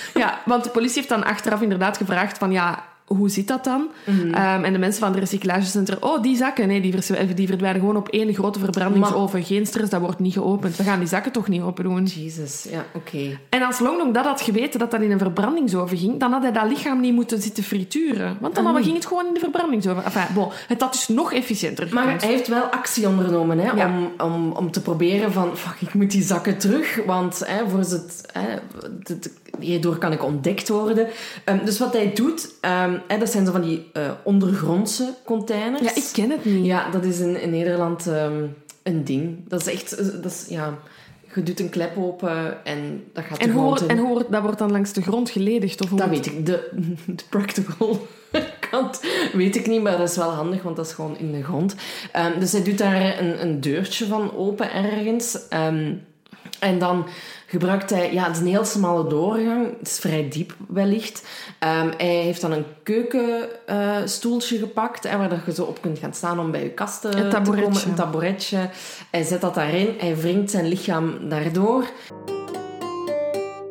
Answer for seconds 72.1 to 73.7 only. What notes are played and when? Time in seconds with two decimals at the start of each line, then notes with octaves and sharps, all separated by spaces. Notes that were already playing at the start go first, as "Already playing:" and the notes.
Already playing: G#2 D#3 F#3
72.28 G4
72.48 F4
72.54 F#4
72.81 F4
73.07 D4
73.34 G4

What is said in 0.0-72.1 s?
Ja, want de politie heeft dan achteraf inderdaad gevraagd van ja, hoe zit dat dan? Mhm. Ehm, en de mensen van het recyclagecentrum, oh, die zakken, nee, die, vers- die verdwijnen gewoon op één grote verbrandingsoven. Geen stress, dat wordt niet geopend. We gaan die zakken toch niet open doen. Jezus, ja, oké. En als Long Long dat had geweten, dat dat in een verbrandingsoven ging, dan had hij dat lichaam niet moeten zitten frituren. Want dan Mhm. ging het gewoon in de verbrandingsoven. Enfin, bon, het had dus nog efficiënter Maar hij heeft wel actie ondernomen hè, Ja. om, om, om te proberen van... Fuck, ik moet die zakken terug, want hè, voor het, hè, het- het- hierdoor kan ik ontdekt worden. Ehm, dus wat hij doet, ehm, hè, dat zijn zo van die eh, ondergrondse containers. Ja, ik ken het niet. Ja, dat is in, in Nederland ehm, een ding. Dat is echt... Dat is, ja, je doet een klep open en dat gaat En de grond en hoe wordt- dat wordt dan langs de grond geledigd? Of hoe Dat weet ik. De, de practical kant weet ik niet, maar dat is wel handig, want dat is gewoon in de grond. Ehm, dus hij doet daar een, een deurtje van open ergens. Ehm, en dan gebruikt hij... Ja, het is een heel smalle doorgang. Het is vrij diep, wellicht. Ehm, hij heeft dan een keukenstoeltje gepakt, hè, waar dat je zo op kunt gaan staan om bij je kasten Een te tabouretje. komen. Een tabouretje. Hij zet dat daarin. Hij wringt zijn lichaam daardoor.